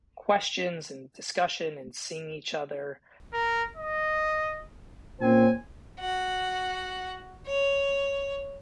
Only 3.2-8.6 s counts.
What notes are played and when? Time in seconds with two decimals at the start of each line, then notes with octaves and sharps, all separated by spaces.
3.33 A#4
3.76 D#5
5.21 A#2 C4 C#4 G#5
6.00 F#4 F#5
7.47 C#5